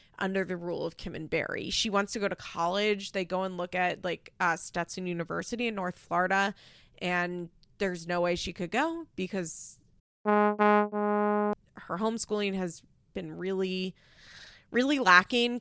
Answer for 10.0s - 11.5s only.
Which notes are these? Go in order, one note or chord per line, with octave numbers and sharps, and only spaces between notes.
G#3
G#3
G#3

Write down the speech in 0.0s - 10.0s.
under the rule of Kim and Barry. She wants to go to college. They go and look at like uh, Stetson University in North Florida, and there's no way she could go because